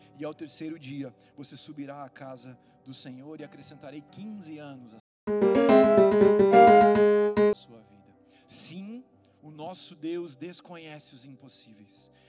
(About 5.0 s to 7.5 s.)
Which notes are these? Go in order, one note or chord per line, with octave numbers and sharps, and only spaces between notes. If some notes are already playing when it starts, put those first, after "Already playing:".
G#3
G3 A#3
A#3 C#4
G#3 C4 E5
G#3
G3
G#3
G3
G#3
G3
G3 A#3 F5
G#3
G#3
G#3
G#3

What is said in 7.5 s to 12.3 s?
sua vida. Sim, o nosso Deus desconhece os impossíveis.